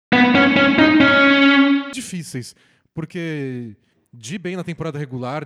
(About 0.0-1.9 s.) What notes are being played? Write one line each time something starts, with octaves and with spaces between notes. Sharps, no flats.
B3
C#4
C#4
D#4
C#4